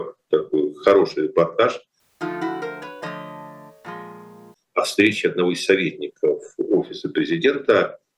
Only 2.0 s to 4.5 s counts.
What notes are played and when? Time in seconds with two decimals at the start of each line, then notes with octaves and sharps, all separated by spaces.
2.21 D3 F3 A3 D#4 F4
2.41 E4 F#4
2.62 A#4 C5
2.82 B4 C#5
3.02 D3 F3 A3 C#5 D#5
3.85 A#2 F3 G#3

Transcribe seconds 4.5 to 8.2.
о встрече одного из советников офиса президента